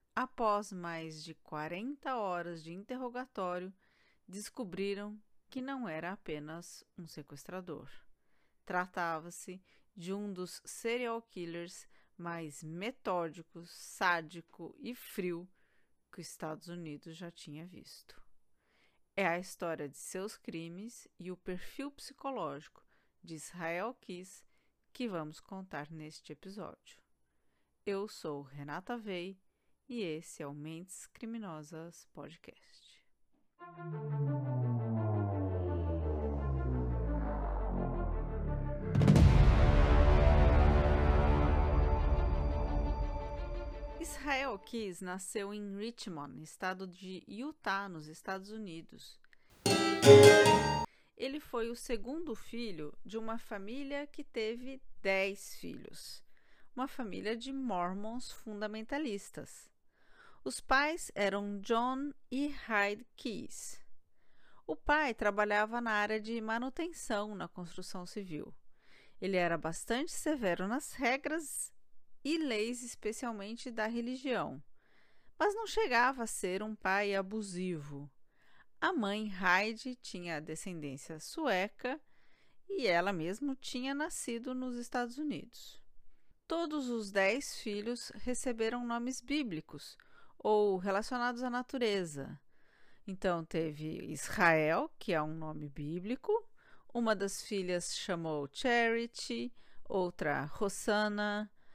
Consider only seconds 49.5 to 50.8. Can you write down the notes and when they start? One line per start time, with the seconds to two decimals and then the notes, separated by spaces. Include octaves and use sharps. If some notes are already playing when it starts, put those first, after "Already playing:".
49.66 E4 G4
50.02 G#2 B2 G#3 C#4 G#4
50.23 G#4 C5 C#5 D#5
50.45 D2 A#5